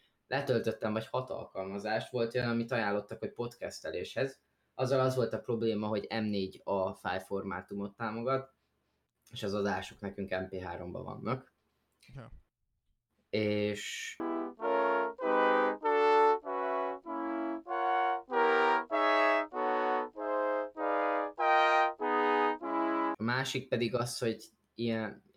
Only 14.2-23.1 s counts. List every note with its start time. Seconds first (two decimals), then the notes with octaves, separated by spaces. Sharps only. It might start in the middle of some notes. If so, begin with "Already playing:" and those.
Already playing: G#3 B3 E4 G4
14.59 A3 C#4 F4 A#4 C#5
15.21 G#3 C4 D#4 G4 B4
15.83 D4 F#4 A4
16.45 C#4 F#4 B4 E5
17.07 A#3 C#4 E4
17.68 F4 A#4 C#5 F#5
18.30 B3 E4 G4 A#4 C#5
18.92 D#4 G#4 C#5 E5
19.54 B3 D#4 F#4 A4 C#5
20.15 D#4 G#4 C5 E5
20.77 D#4 G#4 B4 D5 F5
21.39 F4 A#4 D#5 G5
22.01 B3 D#4 G#4
22.62 G#3 C#4 E4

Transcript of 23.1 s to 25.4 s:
a másik pedig az, hogy ilyen